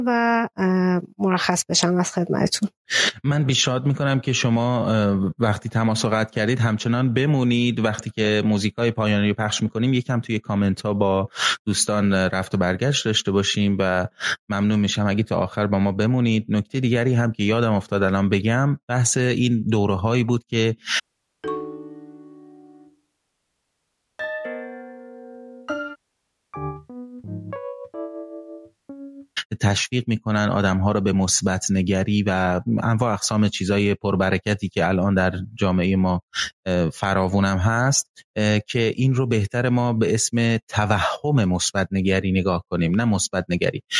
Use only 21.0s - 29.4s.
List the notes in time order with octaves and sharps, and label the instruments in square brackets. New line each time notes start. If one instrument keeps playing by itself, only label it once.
[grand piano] D#3 D4 F#4 [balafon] A4 C#6
[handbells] D#5 A5 [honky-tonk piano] A6
[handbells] B3 A#4 C5
[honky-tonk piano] D4 F6
[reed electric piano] D#2 D3 G4 G#5 D6
B3
G#2 F3 D#4
B4 C#5
E4 A4 D5
C#4